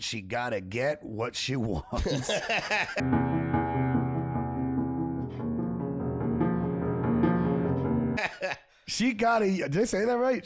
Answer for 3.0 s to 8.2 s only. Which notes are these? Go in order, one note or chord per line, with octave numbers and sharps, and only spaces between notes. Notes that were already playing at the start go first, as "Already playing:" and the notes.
Already playing: E2 C3
E2
E3
E2
C3
E2
E3
E2
C3
E2
E3
E1
D#2
F3
C#3
E1
D#2
F3
C#3
E1
D#2
F3
C#3
F1
D#2